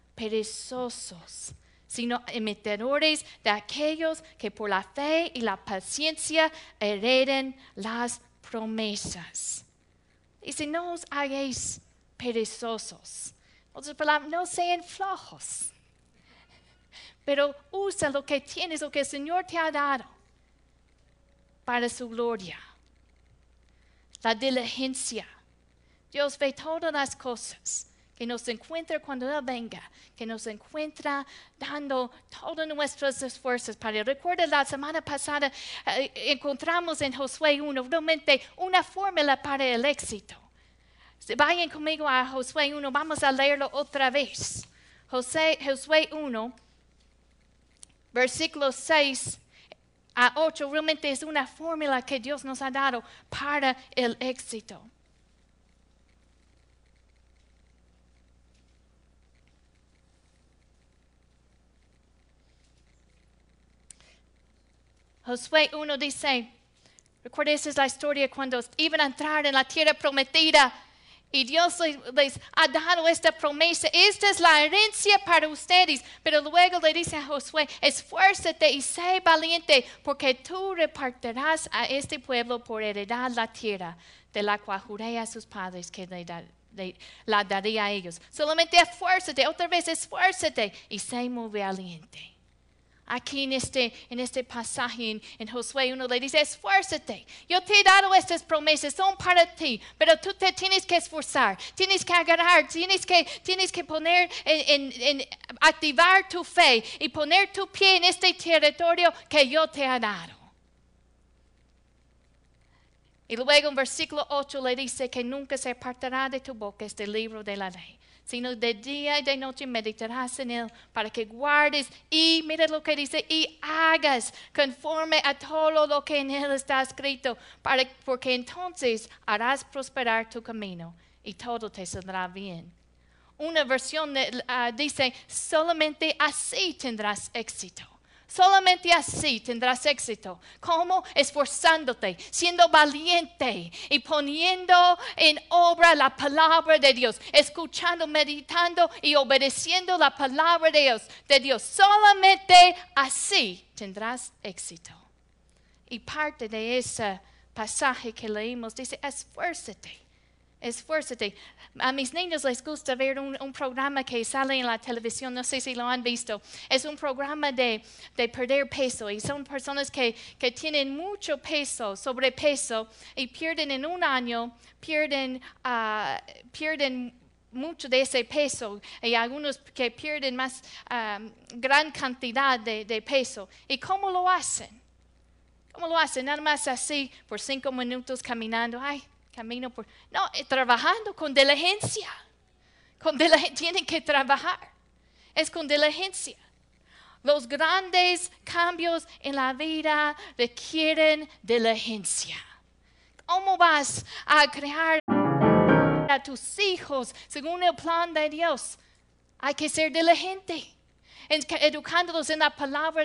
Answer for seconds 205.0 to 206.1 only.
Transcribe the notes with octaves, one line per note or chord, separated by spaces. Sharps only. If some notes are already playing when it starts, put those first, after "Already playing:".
A#2 G3 D4
C#3 E3
F2 E3 G3 A3 D#4
B1 D#3 C#4 A#4 G6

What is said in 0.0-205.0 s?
perezosos sino imitadores de aquellos que por la fe y la paciencia hereden las promesas. Y si no os hagáis perezosos, no sean flojos, pero usa lo que tienes, lo que el Señor te ha dado para su gloria. La diligencia. Dios ve todas las cosas que nos encuentra cuando Él venga, que nos encuentra dando todos nuestros esfuerzos para Él. Recuerda la semana pasada eh, encontramos en Josué 1 realmente una fórmula para el éxito. Vayan conmigo a Josué 1, vamos a leerlo otra vez. Josué 1, versículos 6 a 8, realmente es una fórmula que Dios nos ha dado para el éxito. Josué 1 dice, recuerda esa es la historia cuando iban a entrar en la tierra prometida y Dios les, ha dado esta promesa. Esta es la herencia para ustedes. Pero luego le dice a Josué, esfuérzate y sé valiente porque tú repartirás a este pueblo por heredad la tierra de la cual juré a sus padres que la daría a ellos. Solamente esfuérzate, otra vez esfuérzate y sé muy valiente. Aquí en este, en este pasaje en, Josué uno le dice, esfuérzate. Yo te he dado estas promesas, son para ti, pero tú te tienes que esforzar, tienes que agarrar, tienes que, tienes que poner en, activar tu fe y poner tu pie en este territorio que yo te he dado. Y luego en versículo 8 le dice que nunca se apartará de tu boca este libro de la ley sino de día y de noche meditarás en él para que guardes y mira lo que dice y hagas conforme a todo lo que en él está escrito, para, porque entonces harás prosperar tu camino y todo te saldrá bien. Una versión ah, dice, solamente así tendrás éxito. Solamente así tendrás éxito. ¿Cómo? Esforzándote, siendo valiente y poniendo en obra la palabra de Dios, escuchando, meditando y obedeciendo la palabra de Dios. De Dios. Solamente así tendrás éxito. Y parte de ese pasaje que leímos dice, esfuérzate esfuérzate. A mis niños les gusta ver un, programa que sale en la televisión, no sé si lo han visto. Es un programa de, perder peso y son personas que, tienen mucho peso, sobrepeso, y pierden en un año, pierden, ah, pierden mucho de ese peso y algunos que pierden más ah, gran cantidad de, de, peso. ¿Y cómo lo hacen? ¿Cómo lo hacen? Nada más así, por cinco minutos caminando. Ay, camino por... No, eh, trabajando con diligencia. Con tienen que trabajar. Es con diligencia. Los grandes cambios en la vida requieren diligencia. ¿Cómo vas a crear